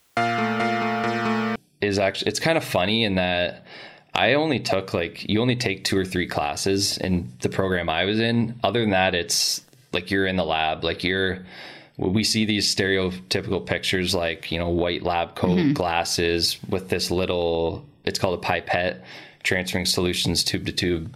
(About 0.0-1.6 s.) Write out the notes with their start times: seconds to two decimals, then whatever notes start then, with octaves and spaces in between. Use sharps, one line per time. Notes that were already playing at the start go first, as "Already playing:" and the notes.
0.17 A#2 F5
0.38 A3
0.60 A#2 F5
0.82 A3
1.04 A#2
1.25 A3